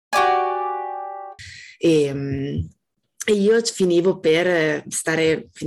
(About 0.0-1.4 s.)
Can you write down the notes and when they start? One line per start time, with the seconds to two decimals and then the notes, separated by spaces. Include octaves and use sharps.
0.13 F#4 G4 D5 G#5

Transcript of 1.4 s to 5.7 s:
E, e io finivo per stare,